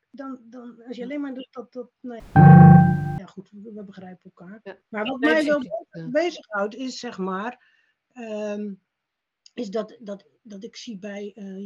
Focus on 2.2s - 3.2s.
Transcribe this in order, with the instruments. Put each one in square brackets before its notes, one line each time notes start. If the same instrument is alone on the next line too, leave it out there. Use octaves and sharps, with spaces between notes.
[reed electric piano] G2 D3 F3 G5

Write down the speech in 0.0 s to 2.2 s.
dan, dan als je alleen maar dat, dat, nou